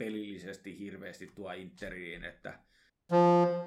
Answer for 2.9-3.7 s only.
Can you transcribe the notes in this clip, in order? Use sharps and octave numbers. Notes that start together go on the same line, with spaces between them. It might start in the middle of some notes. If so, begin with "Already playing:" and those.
F3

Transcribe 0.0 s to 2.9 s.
pelillisesti hirveästi tuo Interiin, että